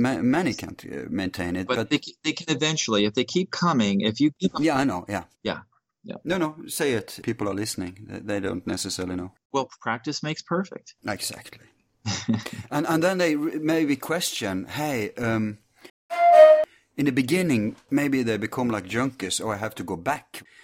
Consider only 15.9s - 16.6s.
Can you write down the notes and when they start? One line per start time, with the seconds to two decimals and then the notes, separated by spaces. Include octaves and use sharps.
16.11 F5
16.32 D#5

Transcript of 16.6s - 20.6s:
in the beginning, maybe they become like junkies, or oh, I have to go back.